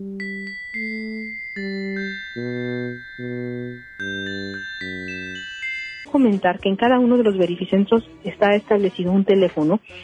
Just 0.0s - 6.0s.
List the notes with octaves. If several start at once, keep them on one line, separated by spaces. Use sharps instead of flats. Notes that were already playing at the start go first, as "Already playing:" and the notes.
Already playing: G3
B6
B6
A3 C7
G3 A6
G6
B2
B2
G2 G6
A6
G6
F#2 B6
E7
F#7
C7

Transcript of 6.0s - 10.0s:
comentar que en cada uno de los verificentros está establecido un teléfono